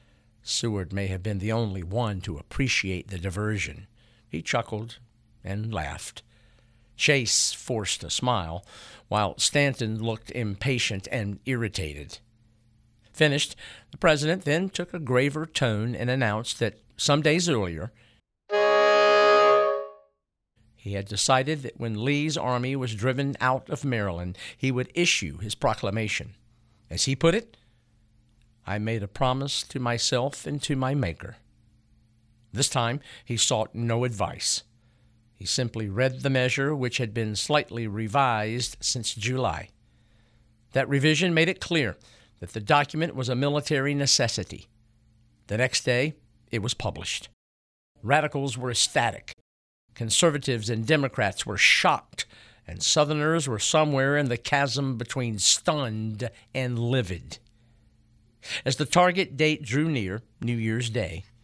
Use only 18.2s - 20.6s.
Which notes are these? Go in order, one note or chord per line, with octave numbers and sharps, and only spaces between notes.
G#4 C#5 D#5